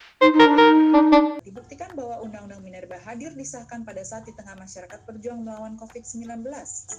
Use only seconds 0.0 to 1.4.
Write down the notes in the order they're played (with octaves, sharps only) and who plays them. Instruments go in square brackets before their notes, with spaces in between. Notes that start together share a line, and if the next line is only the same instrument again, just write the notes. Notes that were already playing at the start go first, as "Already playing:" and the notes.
[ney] D#4 [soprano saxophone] C5
[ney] D#4
[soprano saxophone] A#4
[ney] D4
[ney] D#4 [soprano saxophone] A#4
[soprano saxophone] D4
D4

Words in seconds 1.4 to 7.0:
Dibuktikan bahwa Undang-Undang Minerba hadir disahkan pada saat di tengah masyarakat berjuang melawan COVID-19.